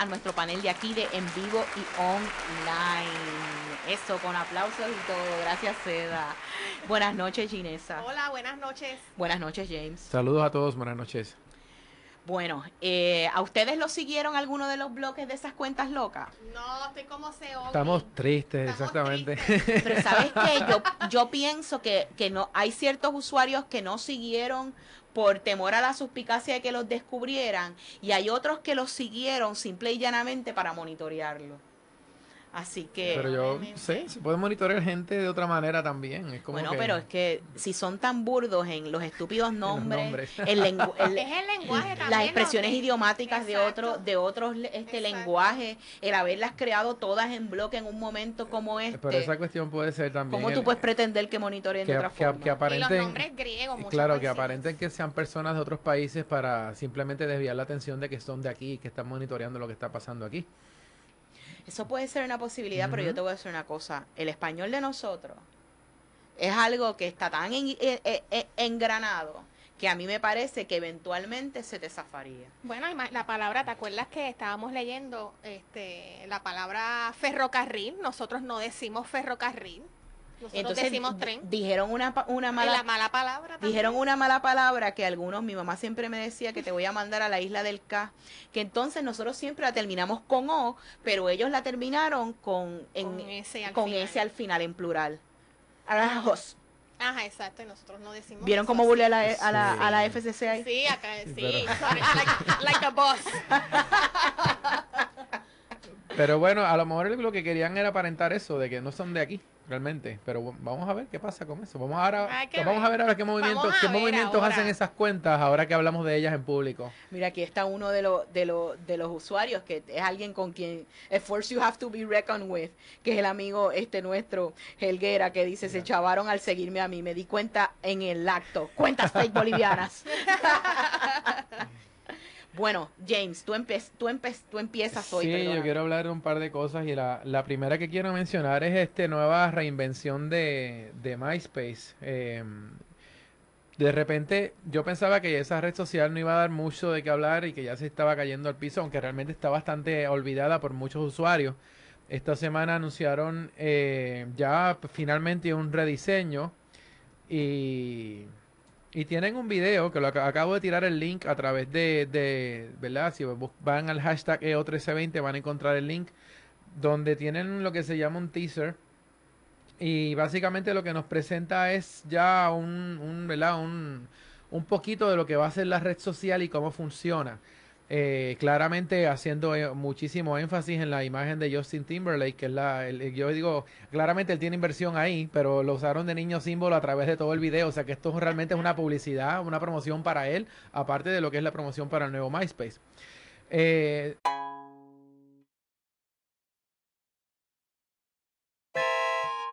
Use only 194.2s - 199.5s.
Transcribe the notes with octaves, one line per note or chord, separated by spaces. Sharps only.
C#3 G#5 B5
A#4 C5 E5 G#5 C6 A6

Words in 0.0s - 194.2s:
a nuestro panel de aquí de En Vivo y Online. Eso, con aplausos y todo. Gracias, Seda. Buenas noches, Ginesa. Hola, buenas noches. Buenas noches, James. Saludos a todos, buenas noches. Bueno, eh, ¿a ustedes lo siguieron alguno de los bloques de esas cuentas locas? No, estoy como se Estamos tristes, exactamente. Pero ¿sabes qué? Yo, yo pienso que, que no hay ciertos usuarios que no siguieron por temor a la suspicacia de que los descubrieran y hay otros que los siguieron simple y llanamente para monitorearlo. Así que. Pero yo sé, se puede monitorear gente de otra manera también. Es como bueno, pero es que si son tan burdos en los estúpidos nombres, el, es el lenguaje también, las expresiones idiomáticas de otros de otros este lenguajes, el haberlas creado todas en bloque en un momento como este. Pero esa cuestión puede ser también. ¿Cómo tú puedes pretender que monitoreen de otra forma? Que aparenten, y los nombres griegos, Claro, que aparenten que sean personas de otros países para simplemente desviar la atención de que son de aquí y que están monitoreando lo que está pasando aquí. Eso puede ser una posibilidad, pero yo te voy a decir una cosa. El español de nosotros es algo que está tan engranado que a mí me parece que eventualmente se te zafaría. Bueno, la palabra, ¿te acuerdas que estábamos leyendo este, la palabra ferrocarril? Nosotros no decimos ferrocarril. Entonces decimos tren. Dijeron una, una mala, mala palabra. Dijeron una mala palabra que algunos, mi mamá siempre me decía que te voy a mandar a la isla del K, que entonces nosotros siempre la terminamos con O, pero ellos la terminaron con, en, con, ese, al, con final. ese al final en plural. Arajos. Ajá, exacto, y nosotros no decimos. ¿Vieron cómo burlé a la, a, la, a la FCC ahí? Sí, acá, sí, like, like a boss. Pero bueno, a lo mejor lo que querían era aparentar eso, de que no son de aquí, realmente. Pero vamos a ver qué pasa con eso. Vamos, ahora, vamos a ver ahora qué movimientos, qué movimientos hacen esas cuentas ahora que hablamos de ellas en público. Mira, aquí está uno de, los de, los de los usuarios, que es alguien con quien, a force you have to be reckoned with, que es el amigo este nuestro, Helguera, que dice, se chavaron al seguirme a mí. Me di cuenta en el acto. Cuentas fake bolivianas. Bueno, James, tú, tú, tú empiezas hoy. Sí, yo quiero hablar de un par de cosas y la, la, primera que quiero mencionar es esta nueva reinvención de, de MySpace. Em, de repente yo pensaba que esa red social no iba a dar mucho de qué hablar y que ya se estaba cayendo al piso, aunque realmente está bastante olvidada por muchos usuarios. Esta semana anunciaron eh, ya finalmente un rediseño y y tienen un video que lo acabo de tirar el link a través de, de ¿verdad? Si van al hashtag EO1320 van a encontrar el link donde tienen lo que se llama un teaser. Y básicamente lo que nos presenta es ya un, un, ¿verdad? un, un poquito de lo que va a ser la red social y cómo funciona. Eh, claramente haciendo eh, muchísimo énfasis en la imagen de Justin Timberlake, que es la, yo digo, claramente él tiene inversión ahí, pero lo usaron de niño símbolo a través de todo el video, o sea que esto realmente es una publicidad, una promoción para él, aparte de lo que es la promoción para el nuevo MySpace. Eh,